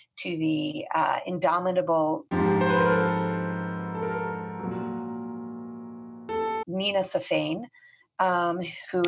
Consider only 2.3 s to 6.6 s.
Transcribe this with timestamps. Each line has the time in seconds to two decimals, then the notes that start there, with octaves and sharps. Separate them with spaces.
2.31 G#2 F3 G4
2.61 C5
2.70 B4
2.79 A#4
2.89 A4
3.95 A4
4.02 A#4
4.59 A#2 F#3
6.29 A4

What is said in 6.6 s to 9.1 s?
Nina Safane, um, who